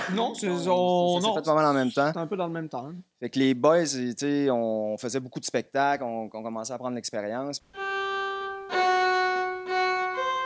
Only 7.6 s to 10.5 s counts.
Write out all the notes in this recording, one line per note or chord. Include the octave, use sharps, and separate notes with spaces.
G4
F#4
F#4
C5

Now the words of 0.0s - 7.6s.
Non, c'est- on- non, fait pas mal en même temps. C'est un peu dans le même temps. Fait que les boys, on faisait beaucoup de spectacles, on, on commençait à prendre l'expérience.